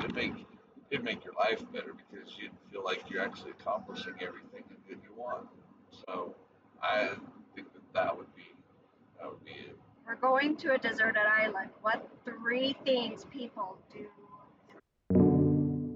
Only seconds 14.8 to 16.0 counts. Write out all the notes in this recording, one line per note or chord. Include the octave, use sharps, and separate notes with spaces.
F#2 B2 D3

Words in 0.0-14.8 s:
it'd make it'd make your life better because you'd feel like you're actually accomplishing everything that you want. So, I think that that would be that would be it. We're going to a deserted island. What three things people do?